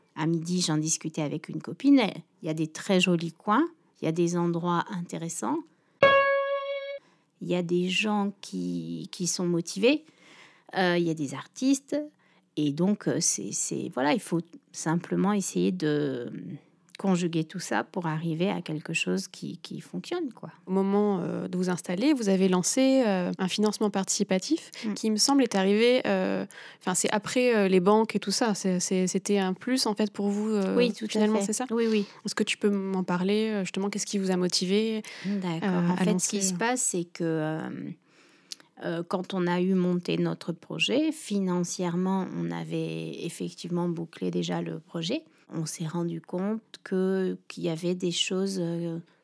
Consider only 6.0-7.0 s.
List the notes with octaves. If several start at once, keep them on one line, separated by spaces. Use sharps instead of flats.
C#5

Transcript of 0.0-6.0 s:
à midi, j'en discutais avec une copine. Il y a des très jolis coins, il y a des endroits intéressants,